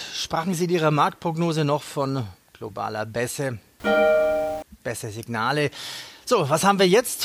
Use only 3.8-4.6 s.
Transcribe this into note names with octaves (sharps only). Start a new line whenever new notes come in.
D4 A#4 D#5 G5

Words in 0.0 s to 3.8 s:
sprachen Sie in Ihrer Marktprognose noch von globaler Bässe,